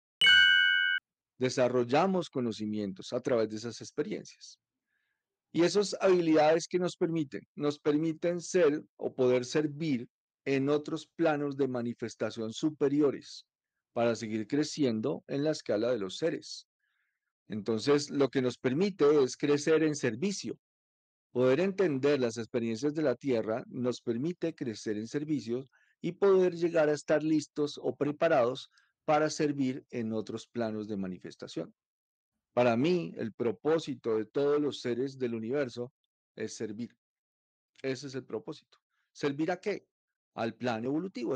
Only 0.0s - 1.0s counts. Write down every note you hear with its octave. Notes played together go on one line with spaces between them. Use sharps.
F#6 G6 C#7 F#7